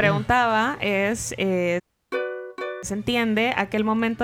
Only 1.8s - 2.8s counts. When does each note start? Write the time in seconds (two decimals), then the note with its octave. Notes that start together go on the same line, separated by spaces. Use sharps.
2.12 F#4 B4 D5
2.58 F#4 B4 D5